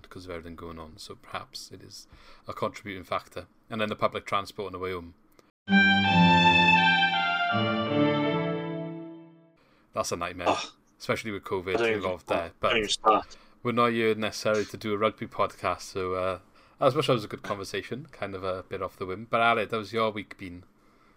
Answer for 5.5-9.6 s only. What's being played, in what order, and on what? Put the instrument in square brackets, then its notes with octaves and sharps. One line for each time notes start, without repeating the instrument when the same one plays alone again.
[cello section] G2 G3 [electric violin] G5
[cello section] F2 F3 [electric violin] A5
[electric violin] G5
F5
[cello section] A2 A3 [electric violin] D5
[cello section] D3 D4 [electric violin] A4
[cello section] E3 E4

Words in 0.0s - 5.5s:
because of everything going on, so perhaps it is a contributing factor. And then the public transport on the way home,